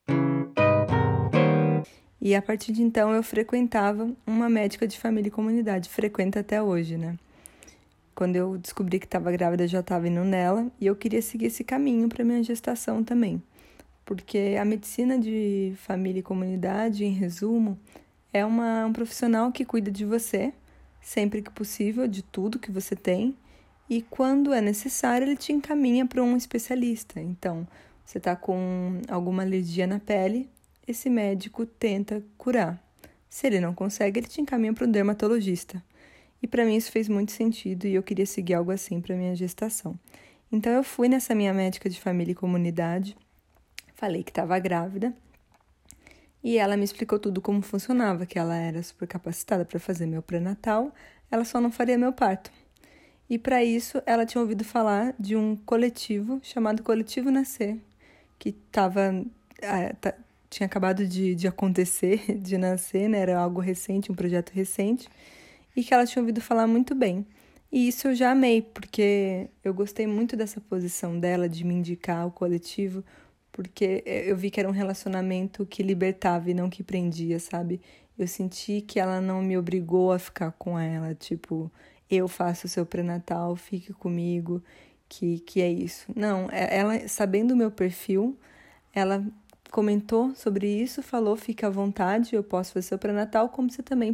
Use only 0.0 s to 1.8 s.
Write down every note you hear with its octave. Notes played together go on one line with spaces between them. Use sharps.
C#3 E3
C2 G#2 D#4 B4 D#5
E2 G#2 C3 A#4
D#3 G3 A#3 B3 C5 C#5